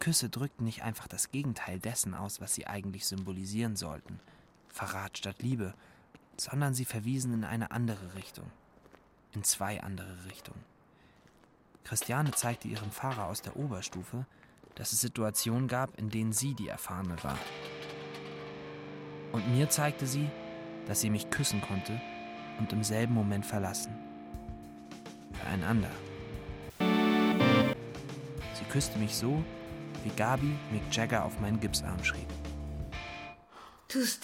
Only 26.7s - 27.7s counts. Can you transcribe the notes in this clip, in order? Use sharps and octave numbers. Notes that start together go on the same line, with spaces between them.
F#3 A3 D4
A2 C3 A#3 C4 D4 D5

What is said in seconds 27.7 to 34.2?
Sie küsste mich so, wie Gabi Mick Jagger auf meinen Gipsarm schrieb. Tust